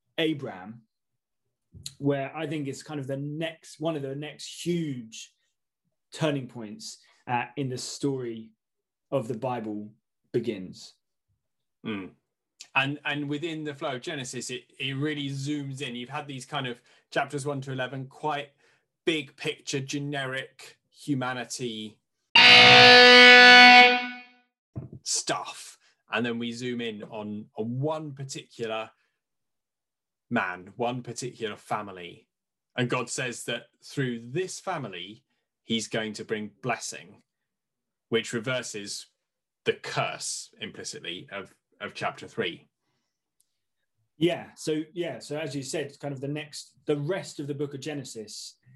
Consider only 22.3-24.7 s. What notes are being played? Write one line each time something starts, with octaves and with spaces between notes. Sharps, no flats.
B3 A#5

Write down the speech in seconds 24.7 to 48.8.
stuff, and then we zoom in on on one particular man, one particular family, and God says that through this family, He's going to bring blessing, which reverses the curse implicitly of of chapter three. Yeah. So yeah. So as you said, kind of the next, the rest of the book of Genesis